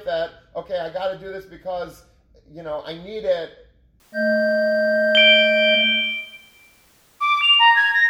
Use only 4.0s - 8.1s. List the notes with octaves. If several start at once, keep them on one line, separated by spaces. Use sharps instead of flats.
A3 D#5 G6
D7 G7
D6
F7
A#5
G#6
A#6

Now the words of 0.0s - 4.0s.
That, okay, I got to do this because, you know, I need it